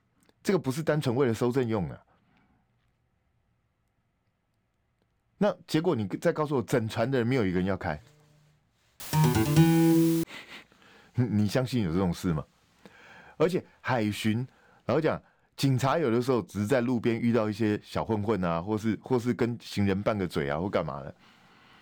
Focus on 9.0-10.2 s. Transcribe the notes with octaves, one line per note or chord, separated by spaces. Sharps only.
D#3
B2
A2
D3
E3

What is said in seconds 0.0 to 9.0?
这个不是单纯为了收证用的。那结果，你再告诉我，整船的人没有一个人要开，